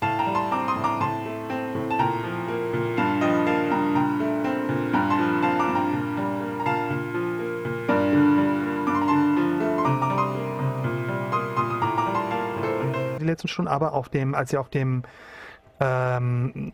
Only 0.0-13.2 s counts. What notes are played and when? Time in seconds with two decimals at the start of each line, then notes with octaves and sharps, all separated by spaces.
0.02 A2 F5 A5
0.19 G5 A#5
0.26 G3
0.35 A5 C6
0.51 C4 A#5 D6
0.68 C6 D#6
0.76 A2
0.84 A#5 D6
1.00 A2 A5 C6
1.25 A3
1.50 C4
1.75 A2
1.91 A5
1.99 A#2 G5 A#5
2.24 F3
2.48 A#3
2.73 A#2
2.97 G2 F5 A5
3.21 F3 D#5 G5
3.47 A#3 F5 A5
3.70 G2 G5 A#5
3.95 A#2 G5 A#5
4.20 A3
4.44 C4
4.69 A#2
4.93 G2 G5 A#5
5.10 A5 C6
5.19 F3
5.43 C4 F5 A5
5.59 A#5 D6
5.68 G2
5.75 G5 A#5
5.93 A#2
6.17 G3
6.41 A#3
6.60 A#5
6.66 A#2 F5 A5
6.90 A#2
7.14 F3
7.39 A#3
7.65 A#2
7.88 G2 A#4 D5
8.13 D3
8.37 G3
8.63 A#3
8.87 G2 D6
8.95 C6
9.01 A#5
9.08 D3 A5 C6
9.37 F3
9.60 A3
9.78 C6
9.85 C3 A#5 D6
10.02 A#5 D6
10.10 G3
10.18 C6 D#6
10.35 A#3
10.59 C3
10.84 A#2
11.08 G3
11.32 A#3 C6 D#6
11.57 A#2 C6 D#6
11.70 D#6
11.82 A2 A#5 D6
11.98 A#5 D6
12.06 G3
12.15 A5 C6
12.31 A#3 F5 A5
12.56 A2
12.63 A4 C5
12.80 C3 A#4
12.94 C5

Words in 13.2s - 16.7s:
die letzten Stunden, aber auf dem, als ihr auf dem ähm,